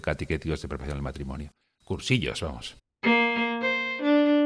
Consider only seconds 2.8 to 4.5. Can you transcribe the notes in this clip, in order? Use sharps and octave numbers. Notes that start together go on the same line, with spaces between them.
A#3
C5
D4